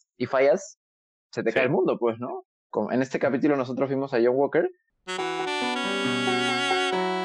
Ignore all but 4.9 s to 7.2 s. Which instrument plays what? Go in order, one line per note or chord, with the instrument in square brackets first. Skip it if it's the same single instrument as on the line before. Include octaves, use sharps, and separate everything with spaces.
[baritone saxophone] F#3
[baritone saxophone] E3 [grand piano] F#4
[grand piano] F#4
[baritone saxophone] D4
[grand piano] B3
[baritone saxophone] C#4
[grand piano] G3
B2
F#4
F#4
F#4
[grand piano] F#3 [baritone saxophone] E4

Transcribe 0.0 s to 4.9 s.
y fallas, se te cae el mundo, pues, ¿no? En este capítulo nosotros vimos a John Walker